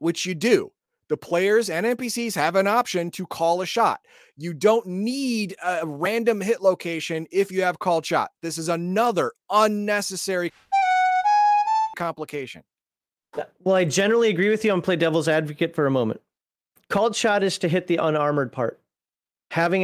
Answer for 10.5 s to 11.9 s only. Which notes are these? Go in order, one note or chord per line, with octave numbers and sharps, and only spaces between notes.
G5
F#5
G#5
A5